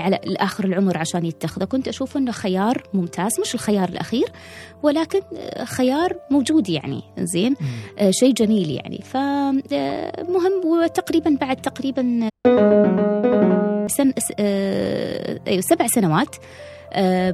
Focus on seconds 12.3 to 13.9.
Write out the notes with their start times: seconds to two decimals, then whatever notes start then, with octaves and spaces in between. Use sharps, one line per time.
12.45 B3
12.57 G#3
12.71 G#3
12.84 F#3
12.97 G#3
13.23 B3
13.32 G#3
13.42 F#3
13.50 G#3